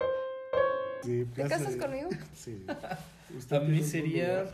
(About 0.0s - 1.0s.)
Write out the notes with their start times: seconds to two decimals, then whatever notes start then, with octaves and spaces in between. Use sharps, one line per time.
0.01 C5
0.53 C5
0.57 C#5